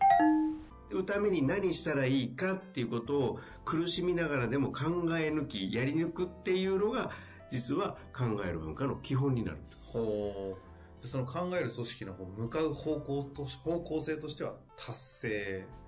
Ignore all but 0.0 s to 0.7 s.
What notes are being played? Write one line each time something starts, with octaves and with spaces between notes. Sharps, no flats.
G5
F5
D#4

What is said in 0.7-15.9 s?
うために何したらいいかっていうことを苦しみながらでも考え抜き、やり抜くっていうのが、実は考える文化の基本になる。ほう。その考える組織の方向かう方向と方向性としては達成。